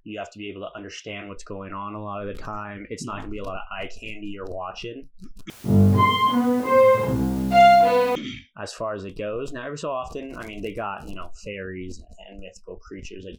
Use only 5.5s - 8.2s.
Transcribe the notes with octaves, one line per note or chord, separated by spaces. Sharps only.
G1
C6
B3
C5
C2
F5
B3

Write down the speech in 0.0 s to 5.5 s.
You have to be able to understand what's going on a lot of the time. It's not going to be a lot of eye candy you're watching